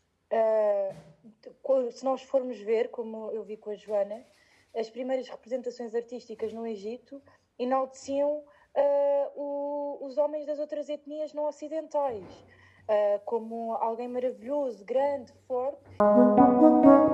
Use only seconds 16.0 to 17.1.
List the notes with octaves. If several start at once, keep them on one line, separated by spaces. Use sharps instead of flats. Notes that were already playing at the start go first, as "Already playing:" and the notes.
Already playing: G#3
B3
B3 C#4
D#4
C#4 D#4